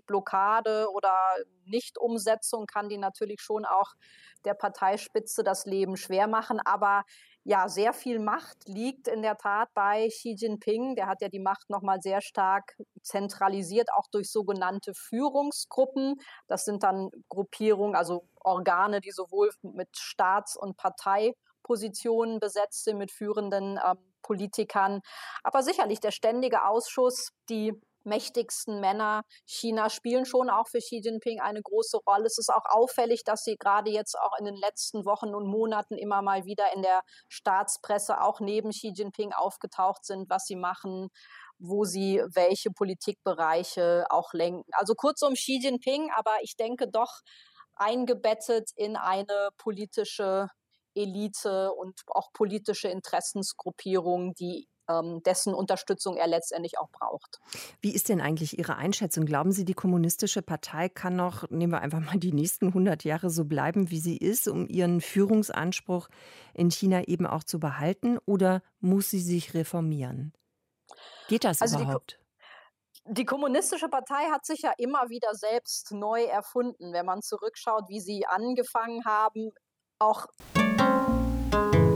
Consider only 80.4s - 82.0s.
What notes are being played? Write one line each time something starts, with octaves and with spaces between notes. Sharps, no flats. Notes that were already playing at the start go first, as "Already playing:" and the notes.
F3 G3 A3 C#5 D5
C4 C#4 A#5
A#1 A#3
G#3
F#2 A2 C#3 E3